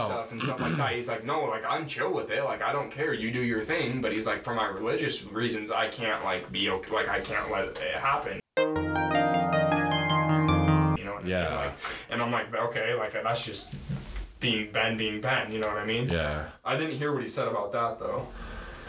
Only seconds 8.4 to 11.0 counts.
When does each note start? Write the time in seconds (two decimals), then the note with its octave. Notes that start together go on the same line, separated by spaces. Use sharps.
8.57 D#3 C5
8.76 F2 A#4
8.95 F2 G5
9.11 D#5
9.14 D4 F5
9.33 F2 F5
9.53 D#3 D#5
9.72 D4 G#5
9.91 D#3 C6
10.10 D#3 C6
10.29 D#3
10.48 F2 D6
10.68 D#3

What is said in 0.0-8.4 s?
stuff and stuff like that, he's like, no, like I'm chill with it. Like I don't care. You do your thing. But he's like, for my religious reasons, I can't like be okay. Like I can't let it happen.